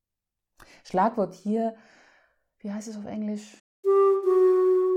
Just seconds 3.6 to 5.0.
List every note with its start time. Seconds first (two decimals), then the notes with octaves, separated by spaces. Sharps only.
3.85 G4
4.24 F#4